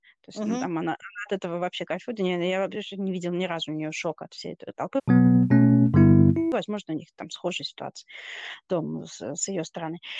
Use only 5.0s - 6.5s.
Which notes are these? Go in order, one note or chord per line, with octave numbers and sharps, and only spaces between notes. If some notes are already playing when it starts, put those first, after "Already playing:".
B2 F#3 B3
B2 A3 C#4
G2 D3 G3 B3 E4
E4